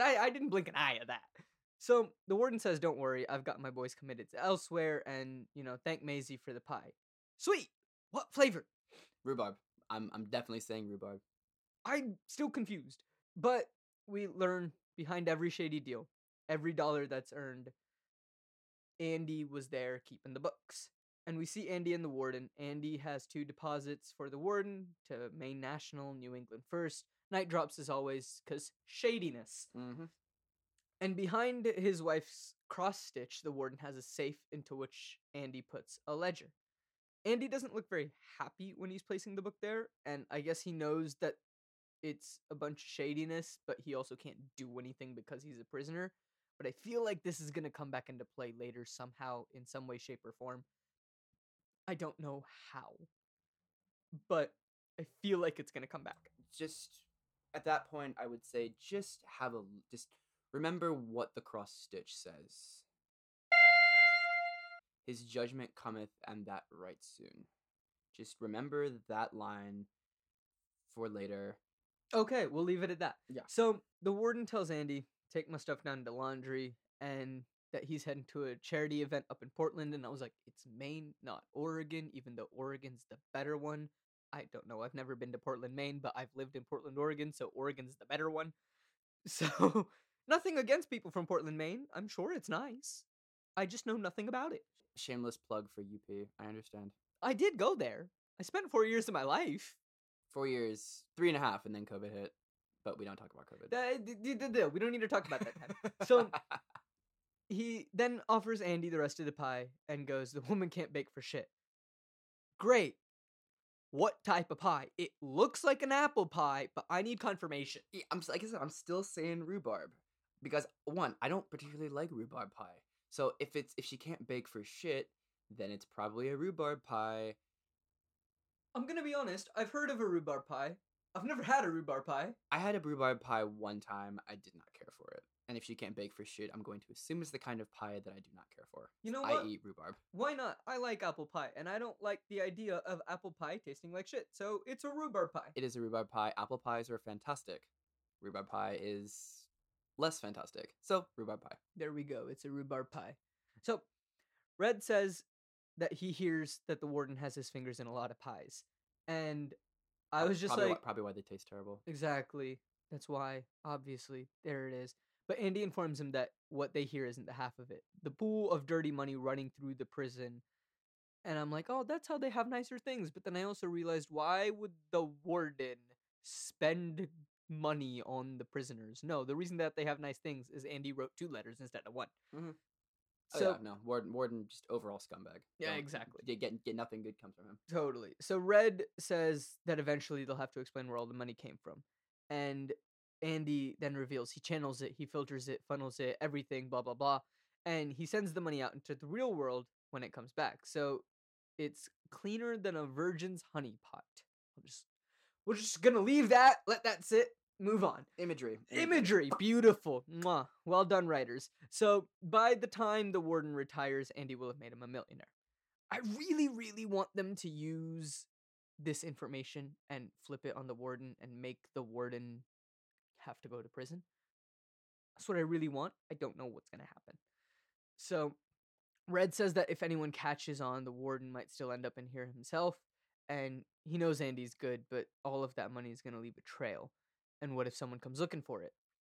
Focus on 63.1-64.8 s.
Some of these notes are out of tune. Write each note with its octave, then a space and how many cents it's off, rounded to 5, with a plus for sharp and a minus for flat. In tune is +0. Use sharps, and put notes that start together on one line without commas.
F5 -5